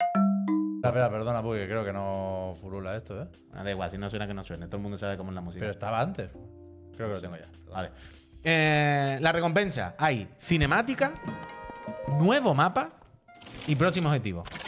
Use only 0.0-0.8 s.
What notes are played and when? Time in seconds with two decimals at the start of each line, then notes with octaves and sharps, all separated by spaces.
0.01 F5
0.15 G3
0.48 D#4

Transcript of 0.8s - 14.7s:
Espera, espera, perdona, Puy, que creo que no furula esto, ¿eh? Ah, da igual, si no suena que no suene. Todo el mundo sabe cómo es la música. Pero estaba antes. Creo que lo tengo ya. Vale. Eh, la recompensa. Hay cinemática, nuevo mapa y próximo objetivo.